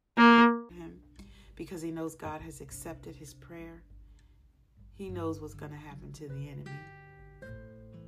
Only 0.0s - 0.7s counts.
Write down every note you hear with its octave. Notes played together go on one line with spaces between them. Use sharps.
A#3